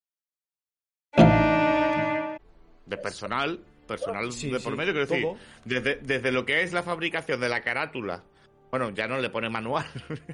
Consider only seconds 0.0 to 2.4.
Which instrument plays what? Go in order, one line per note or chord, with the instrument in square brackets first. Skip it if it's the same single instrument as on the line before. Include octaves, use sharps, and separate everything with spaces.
[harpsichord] A1 C3 F5 [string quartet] D4 D#4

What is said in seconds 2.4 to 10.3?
de personal, personal Sí, de por sí, medio, quiero decir, desde, desde lo que es la fabricación de la carátula, bueno, ya no le pone manual,